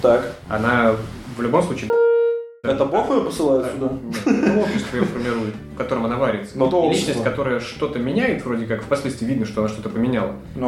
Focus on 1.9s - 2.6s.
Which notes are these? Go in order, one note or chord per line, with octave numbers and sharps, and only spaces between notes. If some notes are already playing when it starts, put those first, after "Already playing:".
Already playing: A#4